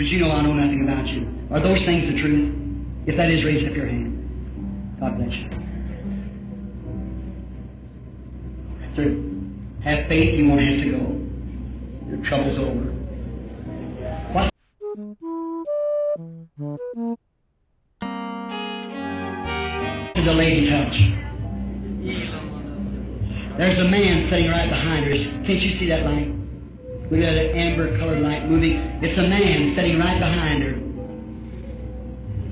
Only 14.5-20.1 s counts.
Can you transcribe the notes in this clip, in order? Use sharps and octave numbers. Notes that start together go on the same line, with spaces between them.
G#4
G#3
E4
D5
E3
D3
B4
A#3
G3 A#3 C4
G#4
F#2 C#4 G4 G#5
D#2 G4 A#4 F#5 D#7
D2 G2 B3 D#4 E5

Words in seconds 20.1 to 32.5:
did the lady touch? There's a man sitting right behind her. Can't you see that light? Look at that amber colored light moving. It's a man sitting right behind her.